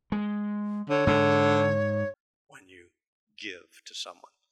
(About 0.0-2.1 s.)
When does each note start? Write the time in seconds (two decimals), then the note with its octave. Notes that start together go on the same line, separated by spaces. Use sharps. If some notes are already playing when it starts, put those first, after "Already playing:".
0.12 G#3
0.89 D3 C#5
1.07 G#2 D3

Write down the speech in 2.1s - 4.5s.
when you give to someone?